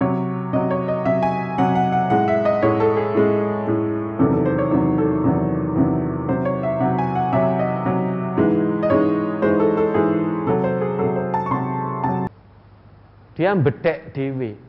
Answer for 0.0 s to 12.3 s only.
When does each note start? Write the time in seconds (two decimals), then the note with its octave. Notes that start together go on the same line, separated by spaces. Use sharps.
0.01 C3 F#3 C#5
0.53 C3 F#3 D#5
0.71 C#5
0.88 D#5
1.05 C3 F#3 E5
1.23 G#5
1.58 C3 F#3 F#5
1.75 F#5
1.92 F#5
2.10 A2 G#3 F#5
2.28 E5
2.45 D#5
2.62 A2 G#3 C#5
2.80 A4
2.97 G#4
3.15 A2 G#3
3.67 A2 G#3
4.19 E2 C3 D#3 F#3 A4
4.33 A4
4.46 C5
4.58 C#5
4.71 E2 C3 D#3 F#3 C5
4.98 A4
5.24 E2 C3 D#3 F#3
5.76 E2 C3 D#3 F#3
6.28 C3 F#3 C5
6.45 C#5
6.63 E5
6.80 C3 F#3 F#5
6.98 G#5
7.15 F#5
7.33 C3 F#3 E5
7.59 D#5
7.85 C3 F#3
8.37 G#2 E3 G#3
8.83 D#5
8.90 G#2 E3 G#3 C#5
9.42 G#2 E3 G#3 C5
9.60 A4
9.77 A4
9.94 G#2 E3 G#3 G#4
10.46 C3 F#3 A4
10.64 C5
10.81 G#4
10.99 C3 F#3 A4
11.16 C5
11.34 A5
11.46 C#6
11.51 C3 F#3 C6
12.04 C3 F#3 A5